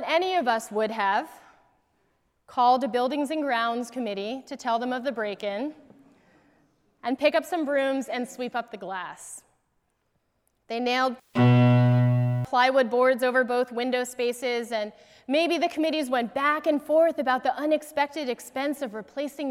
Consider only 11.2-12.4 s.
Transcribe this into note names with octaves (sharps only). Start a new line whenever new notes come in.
B2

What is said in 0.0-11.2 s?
any of us would have called a buildings and grounds committee to tell them of the break in and pick up some brooms and sweep up the glass. They nailed